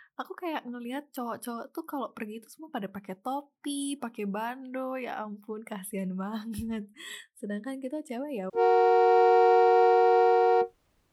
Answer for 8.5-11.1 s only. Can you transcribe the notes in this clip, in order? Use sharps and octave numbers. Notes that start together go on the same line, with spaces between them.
F#4 A#4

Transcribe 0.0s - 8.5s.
aku kayak ngelihat cowok-cowok tuh kalau pergi itu semua pada pakai topi, pakai bando, ya ampun kasihan banget. Sedangkan kita cewek ya